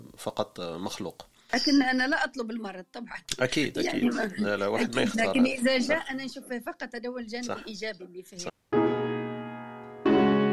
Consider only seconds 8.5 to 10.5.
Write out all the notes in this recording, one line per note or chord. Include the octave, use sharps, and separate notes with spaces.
B2 A#3 D#4 G#4
C#3 G#3 C#4 F#4